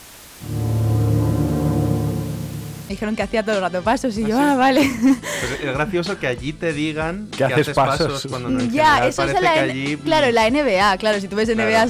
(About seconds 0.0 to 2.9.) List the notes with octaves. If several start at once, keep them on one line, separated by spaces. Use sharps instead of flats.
A1 D#2 A2 D3 F3